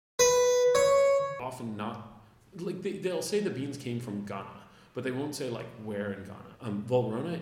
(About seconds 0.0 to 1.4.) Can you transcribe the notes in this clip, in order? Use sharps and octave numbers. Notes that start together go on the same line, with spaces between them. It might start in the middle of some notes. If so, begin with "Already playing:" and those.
B4
C#5